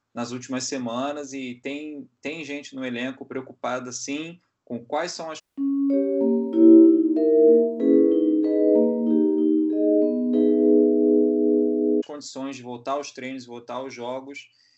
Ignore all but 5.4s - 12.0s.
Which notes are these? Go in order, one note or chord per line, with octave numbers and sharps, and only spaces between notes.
C#4
G4 C#5
A#3
E4 G4 C#5
D#4
A#4 E5
A#3
C#4 E4 G#4 B4
D#4
G#4 B4 D#5
A#3
D#4 G4
D#4
G#4 D#5
B3
D#4 G#4 B4 E5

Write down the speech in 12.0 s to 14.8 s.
condições de voltar aos treinos, voltar aos jogos